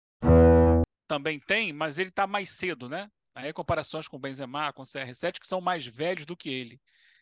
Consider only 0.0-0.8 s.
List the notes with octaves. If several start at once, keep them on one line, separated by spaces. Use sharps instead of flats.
E2 E3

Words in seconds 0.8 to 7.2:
também têm, mas ele está mais cedo, né? Aí comparações com Benzema, com o CR7, que são mais velhos do que ele.